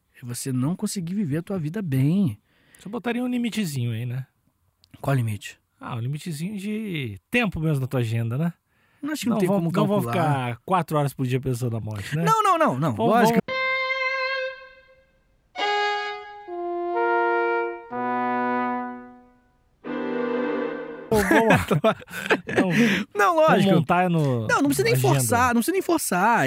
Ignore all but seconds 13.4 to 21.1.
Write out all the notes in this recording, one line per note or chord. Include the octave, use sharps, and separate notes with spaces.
C5
G#4 F#5
F4
A#4
B2 B3
E3 B3 D4 G4 A#4 C5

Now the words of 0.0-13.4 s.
Você não conseguir viver a tua vida bem. Só botaria um limitezinho aí, né? Qual limite? Ah, um limitezinho de tempo mesmo na tua agenda, né? Não acho que não, tem vão, como não vão calcular. ficar quatro horas por dia pensando na morte, né? Não, não, não, não. Vamos, lógico.